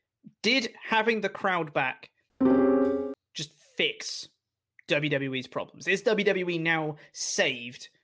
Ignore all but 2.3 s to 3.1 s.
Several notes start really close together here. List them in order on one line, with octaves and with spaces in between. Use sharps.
C4 G4 C#4 G#4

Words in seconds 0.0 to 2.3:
did having the crowd back